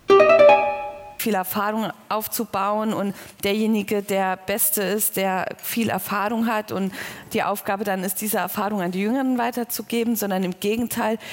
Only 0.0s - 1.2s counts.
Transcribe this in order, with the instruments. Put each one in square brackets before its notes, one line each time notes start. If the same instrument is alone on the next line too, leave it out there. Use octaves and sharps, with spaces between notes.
[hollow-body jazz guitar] G4
D#5
E5
D5
G#5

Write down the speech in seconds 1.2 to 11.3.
viel Erfahrung aufzubauen und derjenige, der Beste ist, der viel Erfahrung hat und die Aufgabe dann ist, diese Erfahrung an die Jüngeren weiterzugeben, sondern im Gegenteil,